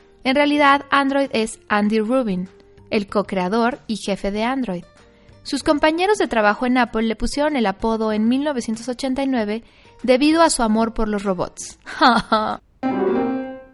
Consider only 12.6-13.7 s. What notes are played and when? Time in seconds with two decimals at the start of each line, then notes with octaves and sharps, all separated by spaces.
12.83 C4
12.91 G3
12.99 F#4
13.07 A#3
13.15 C4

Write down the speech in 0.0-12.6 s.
En realidad, Android es Andy Rubin, el co-creador y jefe de Android. Sus compañeros de trabajo en Apple le pusieron el apodo en 1989 debido a su amor por los robots.